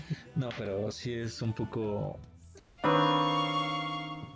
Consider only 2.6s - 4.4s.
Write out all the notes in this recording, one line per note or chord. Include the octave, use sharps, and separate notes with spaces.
D#3 C4 D4 B4 C#5 F5 B5 C#6